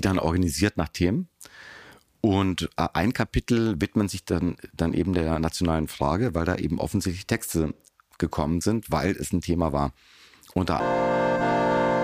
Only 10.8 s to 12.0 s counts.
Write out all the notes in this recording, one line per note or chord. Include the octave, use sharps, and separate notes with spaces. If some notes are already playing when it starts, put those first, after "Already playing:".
Already playing: C3 F3 A#3 D4 F4 C5
C3 F3 A#3 D4 F4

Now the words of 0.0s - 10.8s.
dann organisiert nach Themen. Und äh, ein Kapitel widmet sich dann, dann eben der nationalen Frage, weil da eben offensichtlich Texte gekommen sind, weil es ein Thema war. Unter